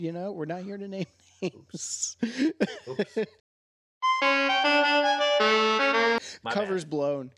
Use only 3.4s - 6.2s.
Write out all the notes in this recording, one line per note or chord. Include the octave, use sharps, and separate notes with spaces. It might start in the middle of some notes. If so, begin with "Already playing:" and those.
C6
C#4
G5
D4
D4
G#5
D5
A3
C#4
A#3